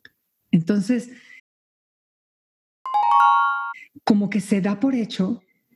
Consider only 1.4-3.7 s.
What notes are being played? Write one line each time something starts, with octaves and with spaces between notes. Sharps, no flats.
C6
G#5
A#5
C#6
F6